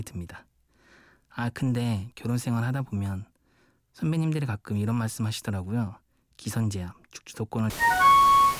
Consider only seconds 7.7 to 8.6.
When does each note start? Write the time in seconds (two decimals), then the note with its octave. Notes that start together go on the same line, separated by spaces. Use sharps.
7.80 A#5
7.90 F#5
8.00 C#6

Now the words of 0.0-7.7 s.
듭니다. 아, 근데 결혼 생활 하다 보면 선배님들이 가끔 이런 말씀 하시더라고요. 기선제압, 주도권을